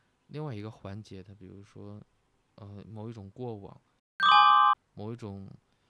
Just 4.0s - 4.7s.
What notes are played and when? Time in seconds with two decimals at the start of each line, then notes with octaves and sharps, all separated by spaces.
4.20 G6
4.23 D6
4.26 D#6
4.29 C6
4.32 G#5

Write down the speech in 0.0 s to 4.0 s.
另外一个环节的，比如说呃某一种过往，